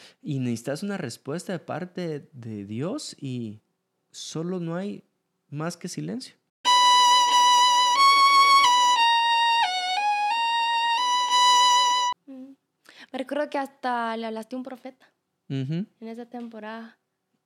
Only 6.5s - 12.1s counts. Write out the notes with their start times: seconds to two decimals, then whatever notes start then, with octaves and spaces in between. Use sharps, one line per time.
6.65 B5
7.31 B5
7.97 C#6
8.64 B5
8.98 A#5
9.64 F#5
9.97 G#5
10.30 A#5
10.97 B5
11.30 B5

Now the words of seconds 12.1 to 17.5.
Mm. Me recuerdo que hasta le hablaste a un profeta en esa temporada.